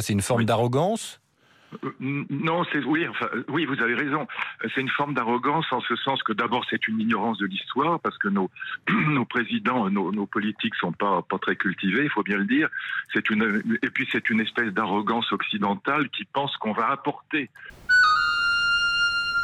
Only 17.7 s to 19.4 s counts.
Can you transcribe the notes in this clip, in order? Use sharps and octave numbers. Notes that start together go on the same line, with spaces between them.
F#6
D#6
F6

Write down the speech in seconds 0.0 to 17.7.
C'est une forme d'arrogance? Non, c'est oui, enfin, oui, vous avez raison. C'est une forme d'arrogance en ce sens que d'abord c'est une ignorance de l'histoire parce que nos nos présidents, nos, nos politiques sont pas pas très cultivés, il faut bien le dire. C'est une et puis c'est une espèce d'arrogance occidentale qui pense qu'on va apporter